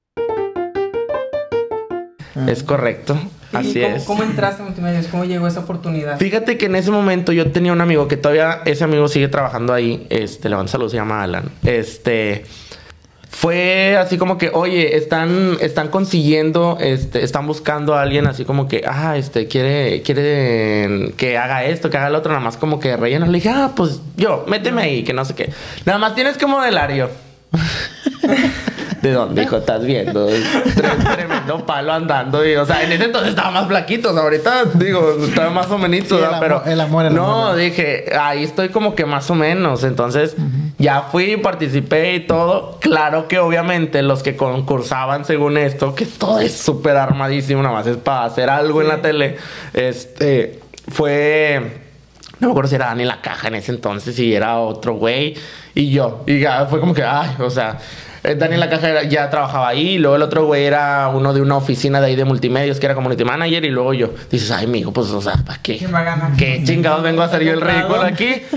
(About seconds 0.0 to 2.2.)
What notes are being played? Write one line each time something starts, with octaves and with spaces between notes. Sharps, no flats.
A#4
A4
G4
F4
G4
A#4
D5
C5
D5
A#4
A4
F4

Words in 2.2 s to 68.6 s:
es correcto. ¿Y Así cómo, es. cómo entraste a Multimedios? ¿Cómo llegó esa oportunidad? Fíjate que en ese momento yo tenía un amigo que todavía ese amigo sigue trabajando ahí. Este, le mando saludos, se llama Alan. Este fue así como que, oye, están, están consiguiendo, este, están buscando a alguien así como que, ah, este, quiere, quiere que haga esto, que haga lo otro, nada más como que relleno. Le dije, ah, pues yo, méteme ahí, que no sé qué. Nada más tienes que modelar yo. ¿De dónde, hijo? Estás viendo. Tre- Tremendo palo andando. Y, o sea, en ese entonces estaba más flaquito. O sea, ahorita, digo, estaba más o menos. Sí, el amor- pero el amor, el no, amor. dije, ahí estoy como que más o menos. Entonces, ya fui, participé y todo. Claro que obviamente los que concursaban según esto, que todo es súper armadísimo, nada más es para hacer algo en la tele. Este, fue. No me acuerdo si era Dani la caja en ese entonces, si era otro güey y yo. Y ya fue como que, ay, o sea, eh, Dani la caja era- ya trabajaba ahí, y luego el otro güey era uno de una oficina de ahí de multimedios que era community manager, y luego yo. Dices, ay, mijo, pues, o sea, ¿para qué? ¿Qué chingados vengo a hacer yo el ridículo aquí?